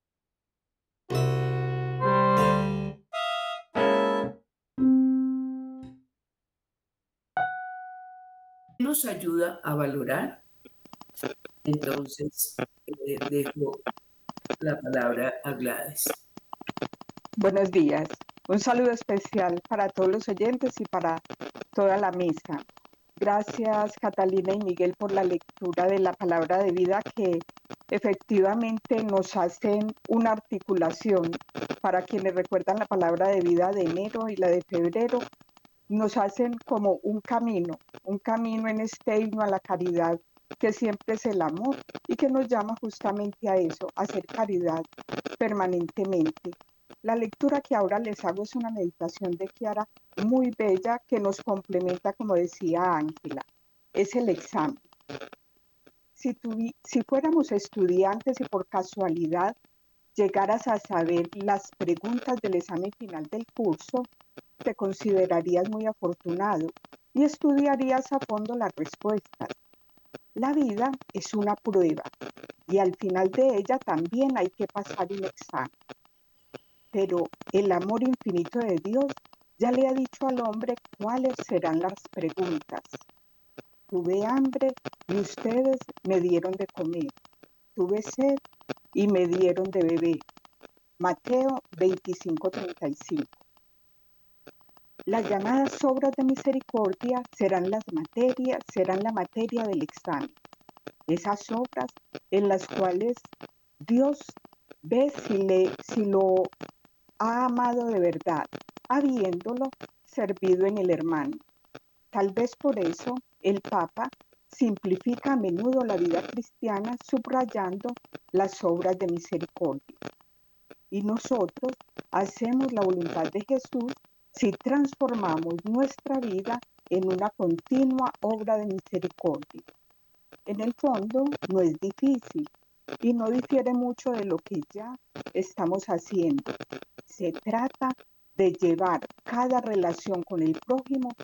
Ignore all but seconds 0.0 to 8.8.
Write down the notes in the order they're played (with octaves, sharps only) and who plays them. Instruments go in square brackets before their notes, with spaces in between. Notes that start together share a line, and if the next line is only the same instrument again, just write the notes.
[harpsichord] C2 E5 [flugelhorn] F#4
[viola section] G3 [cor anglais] C5
[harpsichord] D2 F5
[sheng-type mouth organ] E5 F5 D#6
[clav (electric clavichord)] G#3 A#3 C#4 [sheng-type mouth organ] E4 E5 A5
[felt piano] C4
[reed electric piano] F#5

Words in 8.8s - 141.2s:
nos ayuda a valorar? Entonces, eh, dejo la palabra a Gladys. Buenos días. Un saludo especial para todos los oyentes y para toda la mesa. Gracias Catalina y Miguel por la lectura de la palabra de vida que efectivamente nos hacen una articulación para quienes recuerdan la palabra de vida de enero y la de febrero, nos hacen como un camino, un camino en este himno a la caridad que siempre es el amor y que nos llama justamente a eso, a hacer caridad permanentemente. La lectura que ahora les hago es una meditación de Kiara muy bella que nos complementa, como decía Ángela. Es el examen. Si, fuéramos estudiantes y por casualidad llegaras a saber las preguntas del examen final del curso, te considerarías muy afortunado y estudiarías a fondo las respuestas. La vida es una prueba y al final de ella también hay que pasar un examen pero el amor infinito de Dios ya le ha dicho al hombre cuáles serán las preguntas. Tuve hambre y ustedes me dieron de comer. Tuve sed y me dieron de beber. Mateo 25:35. Las llamadas obras de misericordia serán las materias, serán la materia del examen. Esas obras en las cuales Dios ve si, le, si lo ha amado de verdad, habiéndolo servido en el hermano. Tal vez por eso el Papa simplifica a menudo la vida cristiana subrayando las obras de misericordia. Y nosotros hacemos la voluntad de Jesús si transformamos nuestra vida en una continua obra de misericordia. En el fondo no es difícil y no difiere mucho de lo que ya estamos haciendo. Se trata de llevar cada relación con el prójimo